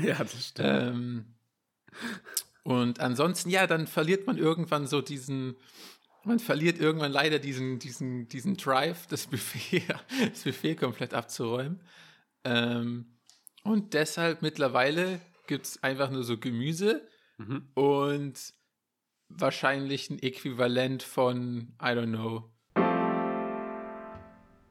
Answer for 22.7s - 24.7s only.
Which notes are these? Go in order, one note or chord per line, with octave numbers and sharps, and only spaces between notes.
F3 G3 A3 C4 E4 G4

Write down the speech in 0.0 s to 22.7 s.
Ja, das stimmt. Ähm, und ansonsten, ja, dann verliert man irgendwann so diesen, man verliert irgendwann leider diesen, diesen, diesen Drive, das Buffet, das Buffet komplett abzuräumen. Ähm, und deshalb mittlerweile gibt es einfach nur so Gemüse mhm. und wahrscheinlich ein Äquivalent von, I don't know,